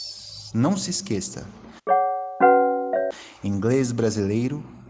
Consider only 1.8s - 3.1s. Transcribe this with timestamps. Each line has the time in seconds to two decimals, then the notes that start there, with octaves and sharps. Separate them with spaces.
1.87 G#4 C#5 F#5
2.40 C#4 F#4 B4 F#5
2.93 C#5 E5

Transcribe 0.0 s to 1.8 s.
Não se esqueça: